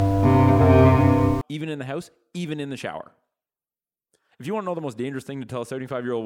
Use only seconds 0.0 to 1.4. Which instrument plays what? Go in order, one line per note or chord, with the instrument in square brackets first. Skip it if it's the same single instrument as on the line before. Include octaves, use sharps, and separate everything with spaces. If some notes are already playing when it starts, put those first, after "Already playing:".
Already playing: [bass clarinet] G2
[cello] C3
[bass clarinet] F#2 [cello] C3
[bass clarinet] F#2
G2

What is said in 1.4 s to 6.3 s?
even in the house, even in the shower. If you want to know the most dangerous thing to tell a 75 year old